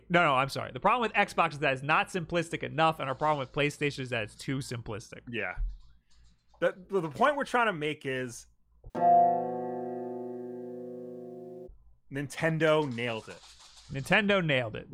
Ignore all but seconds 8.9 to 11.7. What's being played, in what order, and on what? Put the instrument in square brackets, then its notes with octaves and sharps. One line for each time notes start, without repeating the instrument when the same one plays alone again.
[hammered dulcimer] B2 F3